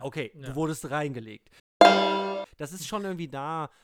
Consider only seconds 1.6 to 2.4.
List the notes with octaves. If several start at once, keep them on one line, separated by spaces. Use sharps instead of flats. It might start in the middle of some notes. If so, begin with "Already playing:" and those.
G3 F5